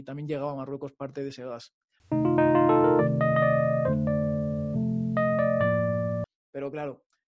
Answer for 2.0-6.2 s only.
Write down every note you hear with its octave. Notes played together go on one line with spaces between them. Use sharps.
C3 D#3 A3 D#4
F4
D#4
F4
A4
A#4
C3 D#3 A3 D5
D#5
D#5
D5
F2 D3 A3 C5
D5
C3 F3 A3
D#5
D5
A2 F3 A#3 D5